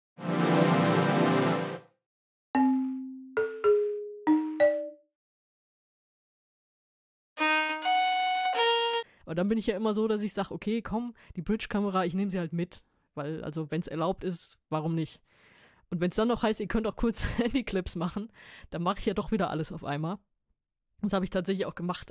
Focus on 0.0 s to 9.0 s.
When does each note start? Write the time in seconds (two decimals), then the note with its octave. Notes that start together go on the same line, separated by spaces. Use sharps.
0.16 A#2 D3 E3 F3 G3 C4
2.55 C4
3.37 A4
3.64 G#4
4.27 D#4
4.60 D5
7.38 D#4
7.82 F#5
8.54 A#4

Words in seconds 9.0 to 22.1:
Aber dann bin ich ja immer so, dass ich sage, okay, komm, die Bridge-Kamera, ich nehme sie halt mit. Weil, also, wenn es erlaubt ist, warum nicht? Und wenn es dann noch heißt, ihr könnt auch kurz Handyclips machen, dann mache ich ja doch wieder alles auf einmal. Das habe ich tatsächlich auch gemacht.